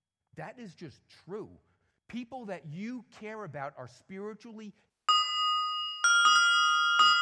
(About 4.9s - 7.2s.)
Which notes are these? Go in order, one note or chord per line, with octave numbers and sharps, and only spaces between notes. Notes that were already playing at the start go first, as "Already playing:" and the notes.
D#6
F6
D#6
F6
D#6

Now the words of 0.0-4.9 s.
That is just true. People that you care about are spiritually